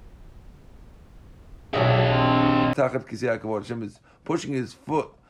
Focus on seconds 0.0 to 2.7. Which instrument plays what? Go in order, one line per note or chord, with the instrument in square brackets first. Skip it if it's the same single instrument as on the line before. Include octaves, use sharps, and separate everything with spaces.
[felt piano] B1 G#4 [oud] D4 C#5 E5 [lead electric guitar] G4 D#5
[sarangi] C4